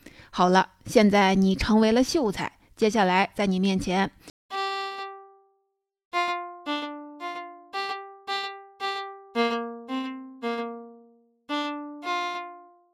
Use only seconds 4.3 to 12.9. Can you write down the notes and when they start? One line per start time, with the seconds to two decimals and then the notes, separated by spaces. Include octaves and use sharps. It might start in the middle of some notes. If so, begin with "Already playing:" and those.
4.51 G4
6.13 F4
6.67 D4
7.20 F4
7.74 G4
8.28 G4
8.81 G4
9.36 A#3
9.89 C4
10.43 A#3
11.49 D4
12.03 F4